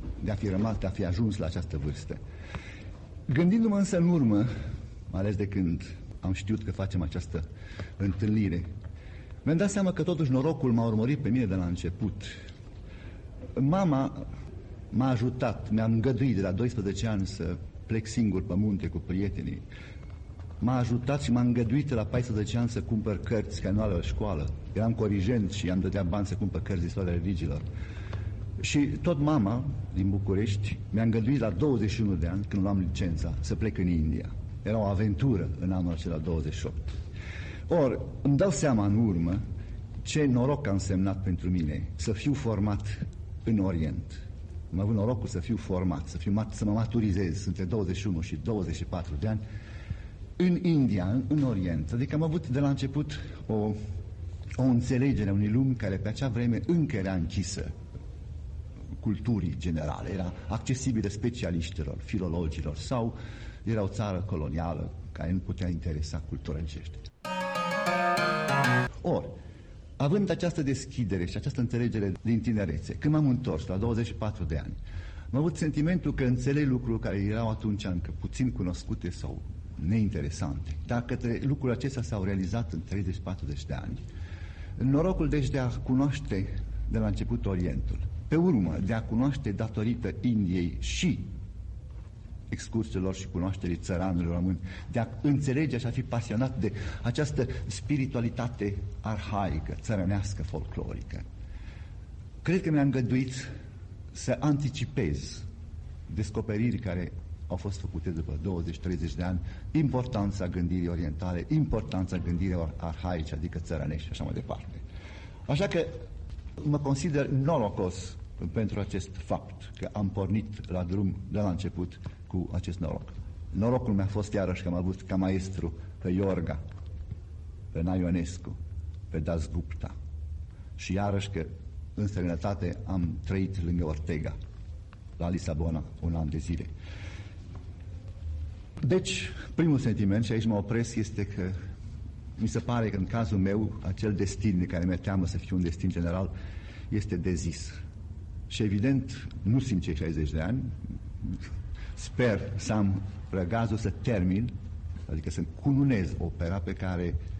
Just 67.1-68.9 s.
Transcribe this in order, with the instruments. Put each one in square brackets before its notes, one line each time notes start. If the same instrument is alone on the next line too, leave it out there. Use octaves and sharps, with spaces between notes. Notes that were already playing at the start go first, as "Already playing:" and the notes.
[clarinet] F#3 [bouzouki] D#4
[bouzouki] C#4
[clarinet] F3 [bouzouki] D#4
[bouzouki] C#4
[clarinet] G#3
[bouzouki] F3 [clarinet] F#3
[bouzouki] D#3 [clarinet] G#3
[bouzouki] C#3 [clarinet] F#3
[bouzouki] B2 [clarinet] F#3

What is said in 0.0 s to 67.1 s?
de a fi rămas, de a fi ajuns la această vârstă. Gândindu-mă însă în urmă, mai ales de când am știut că facem această întâlnire. Mi-am dat seama că totuși norocul m-a urmărit pe mine de la început. Mama m-a ajutat, mi-a îngăduit de la 12 ani să plec singur pe munte cu prietenii. m-a ajutat și m-a îngăduit la 14 ani să cumpăr cărți care nu ale la școală. Eram corigent și am dădea bani să cumpăr cărți de istoria religiilor. Și tot mama din București mi-a îngăduit la 21 de ani, când luam licența, să plec în India. Era o aventură în anul acela 28. Or, îmi dau seama în urmă ce noroc a însemnat pentru mine să fiu format în Orient. Am avut norocul să fiu format, să, fiu, să mă maturizez între 21 și 24 de ani în India, în, în Orient. Adică am avut de la început o, o înțelegere a unei lumi care pe acea vreme încă era închisă culturii generale, era accesibilă specialiștilor, filologilor sau era o țară colonială care nu putea interesa cultura încește.